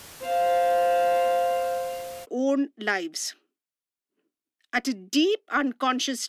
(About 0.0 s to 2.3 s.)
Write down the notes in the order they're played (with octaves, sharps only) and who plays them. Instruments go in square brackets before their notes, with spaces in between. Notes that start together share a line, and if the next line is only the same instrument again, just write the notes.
[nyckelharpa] C5 F5